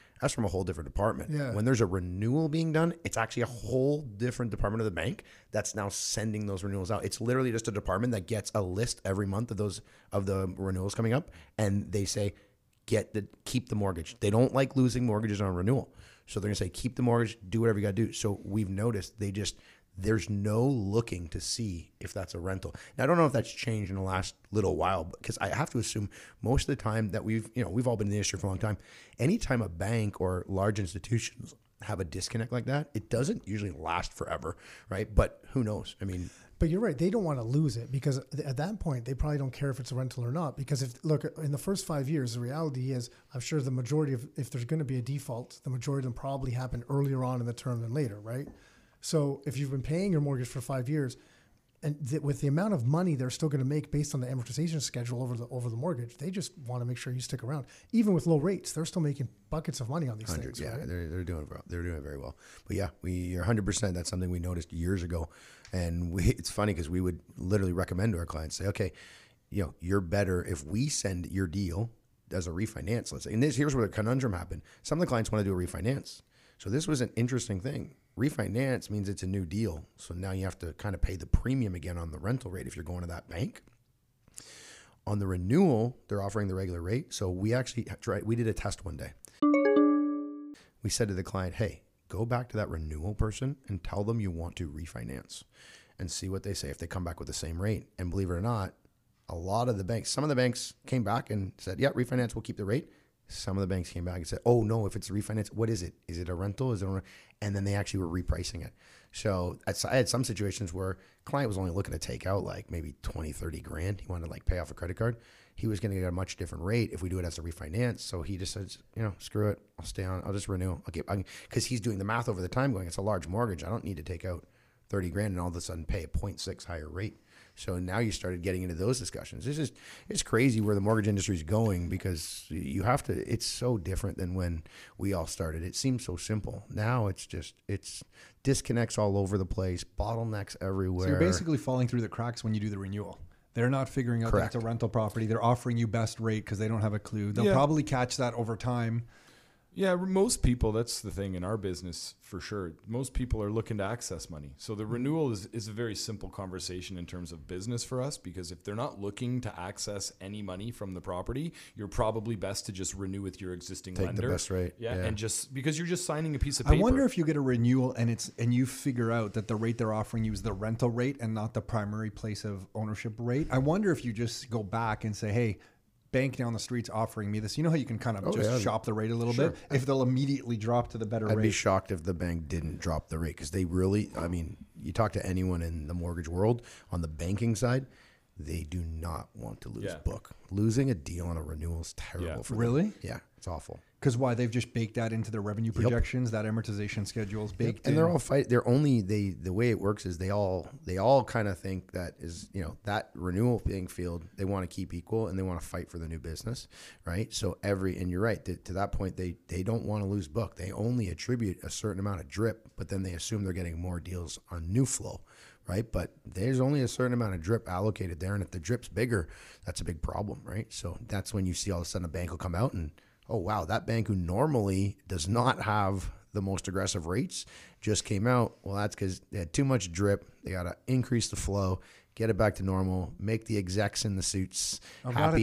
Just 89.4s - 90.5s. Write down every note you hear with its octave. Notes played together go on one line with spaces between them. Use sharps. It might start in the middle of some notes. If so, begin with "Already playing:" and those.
D4
C#5
G#4
D4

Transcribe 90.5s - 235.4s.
We said to the client, hey, go back to that renewal person and tell them you want to refinance and see what they say if they come back with the same rate. And believe it or not, a lot of the banks, some of the banks came back and said, yeah, refinance, we'll keep the rate. Some of the banks came back and said, oh, no, if it's refinance, what is it? Is it a rental? Is it a? And then they actually were repricing it. So I had some situations where client was only looking to take out like maybe 20, 30 grand. He wanted to like pay off a credit card. He was going to get a much different rate if we do it as a refinance. So he just says, you know, screw it. I'll stay on. I'll just renew. I'll because he's doing the math over the time going, it's a large mortgage. I don't need to take out 30 grand and all of a sudden pay a 0.6 higher rate. So now you started getting into those discussions. It's just it's crazy where the mortgage industry is going because you have to. It's so different than when we all started. It seems so simple. Now it's just it's disconnects all over the place, bottlenecks everywhere. So you're basically falling through the cracks when you do the renewal. They're not figuring out Correct. that it's a rental property. They're offering you best rate because they don't have a clue. They'll Yeah. probably catch that over time. Yeah, most people, that's the thing in our business for sure. Most people are looking to access money. So the mm-hmm. renewal is, is a very simple conversation in terms of business for us because if they're not looking to access any money from the property, you're probably best to just renew with your existing Take the lender. best rate, Yeah, yeah. and just because you're just signing a piece of paper. I wonder if you get a renewal and it's and you figure out that the rate they're offering you is the rental rate and not the primary place of ownership rate. I wonder if you just go back and say, "Hey, bank down the street's offering me this." You know how you can kind of oh, just yeah. shop the rate a little bit if they'll immediately drop to the better I'd rate. be shocked if the bank didn't drop the rate because they really. I mean, you talk to anyone in the mortgage world on the banking side, they do not want to lose Yeah. book. Losing a deal on a renewal is terrible Yeah. for Really? them. Yeah, it's awful. Because why they've just baked that into their revenue projections, that amortization schedule is baked and in. they're all fight. They're only they. The way it works is they all they all kind of think that is you know that renewal playing field they want to keep equal and they want to fight for the new business, right? So every and you're right to, to that point they they don't want to lose book. They only attribute a certain amount of drip, but then they assume they're getting more deals on new flow, right? But there's only a certain amount of drip allocated there, and if the drip's bigger, that's a big problem, right? So that's when you see all of a sudden a bank will come out and oh wow, that bank who normally does not have the most aggressive rates just came out. Well, that's because they had too much drip. They got to increase the flow, get it back to normal, make the execs in the suits Oh, got happy.